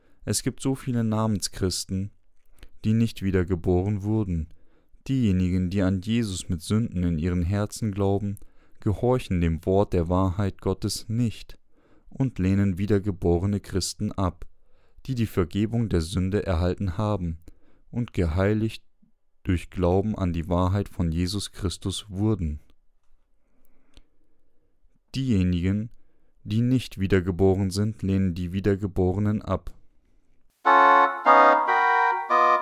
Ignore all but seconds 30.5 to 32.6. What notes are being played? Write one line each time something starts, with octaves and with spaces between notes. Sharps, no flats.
C#4 F4 A4 F#5
B3 C#4 D#4 F5
F#4 A#4 G5 B5
B3 F4 D#5 D6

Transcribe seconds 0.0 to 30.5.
Es gibt so viele Namenschristen, die nicht wiedergeboren wurden. Diejenigen, die an Jesus mit Sünden in ihren Herzen glauben, gehorchen dem Wort der Wahrheit Gottes nicht und lehnen wiedergeborene Christen ab, die die Vergebung der Sünde erhalten haben und geheiligt durch Glauben an die Wahrheit von Jesus Christus wurden. Diejenigen, die nicht wiedergeboren sind, lehnen die Wiedergeborenen ab.